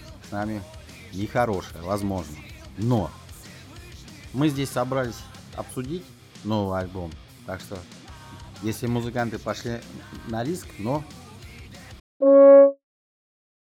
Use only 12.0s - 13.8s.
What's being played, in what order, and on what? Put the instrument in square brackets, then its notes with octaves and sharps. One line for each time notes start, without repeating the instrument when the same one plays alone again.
[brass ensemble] C#4 C#5